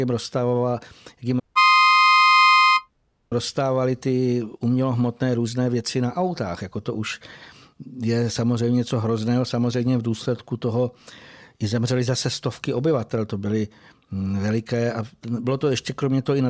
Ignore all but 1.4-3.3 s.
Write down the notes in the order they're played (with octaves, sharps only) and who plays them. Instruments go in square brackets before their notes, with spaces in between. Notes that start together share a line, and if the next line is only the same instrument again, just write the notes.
[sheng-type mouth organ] C6 D#6